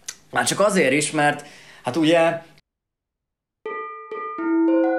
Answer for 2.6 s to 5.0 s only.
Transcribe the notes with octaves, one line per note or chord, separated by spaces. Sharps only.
A4
A4
E4
C5
F#5